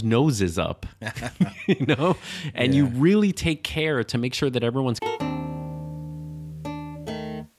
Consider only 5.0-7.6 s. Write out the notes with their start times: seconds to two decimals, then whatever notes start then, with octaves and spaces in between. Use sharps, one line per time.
5.02 F#4 A4 A#4
5.20 D#2 C4 D4
6.65 D4
7.07 D#3 A3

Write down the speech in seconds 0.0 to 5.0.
noses up, you know, and you really take care to make sure that everyone's